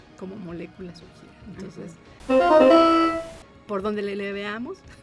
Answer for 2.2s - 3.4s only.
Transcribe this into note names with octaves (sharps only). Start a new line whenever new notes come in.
C4
F4
D#4
C4
E4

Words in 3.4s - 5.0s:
por donde le veamos,